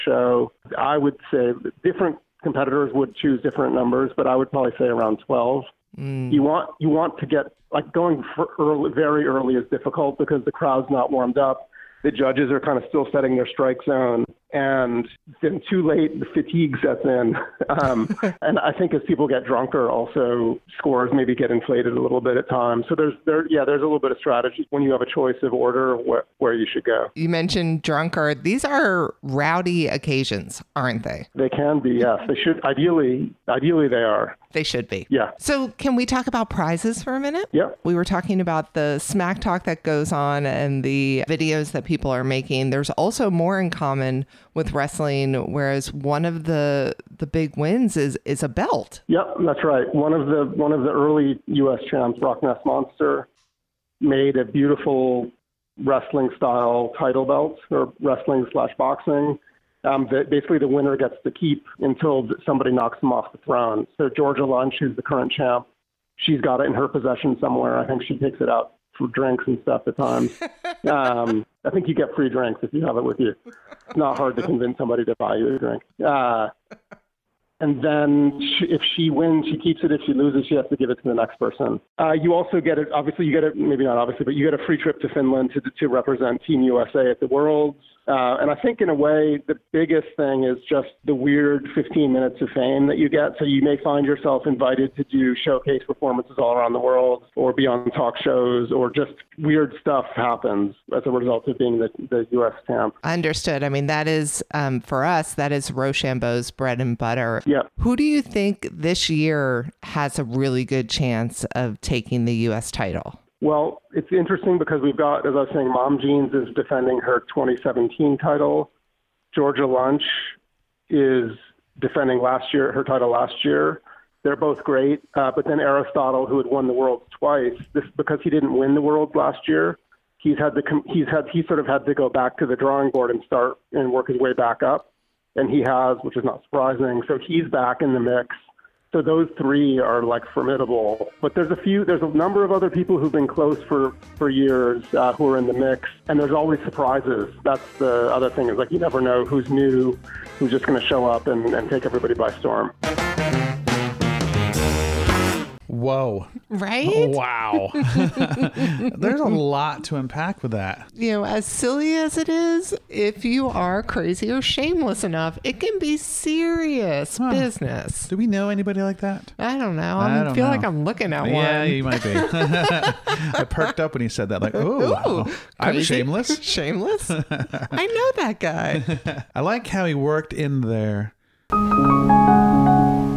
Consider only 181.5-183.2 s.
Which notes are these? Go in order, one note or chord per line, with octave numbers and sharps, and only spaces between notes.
G#3 D#6
D#6
C#3
D#6
C#6
G#3
G#5
G#3 F#5
C#3
F#5
C#3